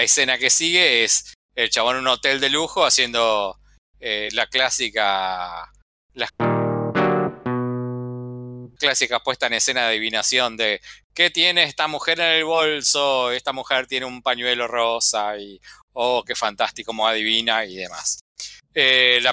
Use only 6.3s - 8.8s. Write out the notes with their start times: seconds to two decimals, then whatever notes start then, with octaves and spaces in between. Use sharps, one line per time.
6.40 A#2 D#3 G3
6.95 D3 F#3 A#3 D4 F#4 G4
7.46 B2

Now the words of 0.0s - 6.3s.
escena que sigue es el chabón en un hotel de lujo haciendo eh, la clásica, las